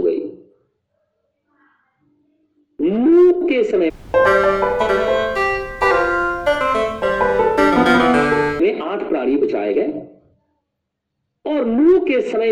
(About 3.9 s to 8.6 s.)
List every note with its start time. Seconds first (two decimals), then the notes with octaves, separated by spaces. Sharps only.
4.14 C5
4.25 G3 D5
4.43 D5
4.62 B4
4.80 A3 B4
4.89 G3
4.98 A3
5.08 C5
5.36 G4
5.81 G4 B4
5.91 F4 C5
6.47 D4
6.61 C4
6.74 A3
7.02 G3 C5
7.21 B4
7.39 A4
7.58 G3 D4
7.72 F3 B3
7.86 F3
7.95 E3 B3
8.13 D3
8.31 A4